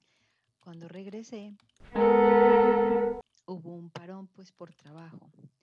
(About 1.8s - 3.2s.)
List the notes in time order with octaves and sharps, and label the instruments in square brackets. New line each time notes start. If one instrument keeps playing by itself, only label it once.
[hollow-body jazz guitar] G#3 G#5 [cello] B3 [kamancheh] A4 A#5 [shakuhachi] A#4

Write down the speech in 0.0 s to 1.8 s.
Cuando regresé,